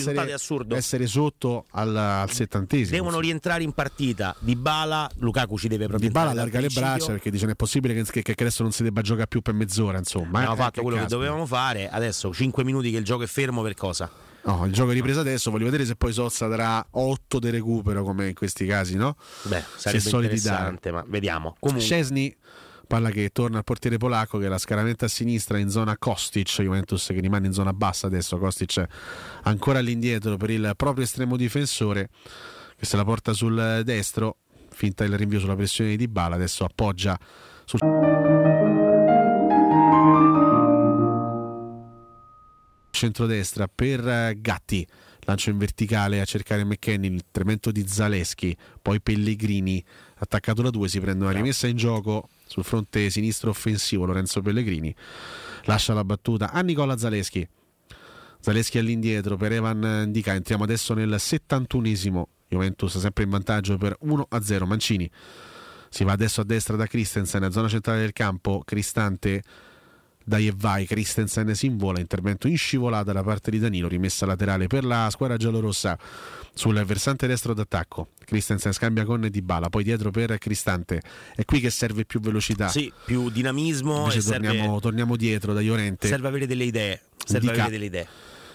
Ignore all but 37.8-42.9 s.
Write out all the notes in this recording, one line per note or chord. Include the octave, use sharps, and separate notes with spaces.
D#3 D#5
D4
D5
D#3
D#3 D5
D#3 D#5
G#3
D#5
D#3
D#5
G#3
A#3 F5
G3
D#4
G#5
D#4
D#3 A#5
D#4
C6
D#3
D6
D#4
D4 D#6
A#2
D4
A#2
A#2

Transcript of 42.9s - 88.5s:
centrodestra per eh, Gatti, lancio in verticale a cercare McKenny, il tremendo di Zaleschi, poi Pellegrini, attaccato da due, si prende una rimessa in gioco sul fronte sinistro offensivo Lorenzo Pellegrini, lascia la battuta a Nicola Zaleschi. Zaleschi all'indietro per Evan Ndica. Entriamo adesso nel 71esimo. Juventus sempre in vantaggio per 1-0. Mancini si va adesso a destra da Christensen, zona centrale del campo. Cristante dai e vai. Christensen si invola. Intervento in scivolata da parte di Danilo. Rimessa laterale per la squadra giallorossa sul versante destro d'attacco. Christensen scambia con Dybala. Poi dietro per Cristante. È qui che serve più velocità. sì, più dinamismo e serve, torniamo, torniamo dietro da Llorente. serve avere delle idee. Serve Indica- avere delle idee.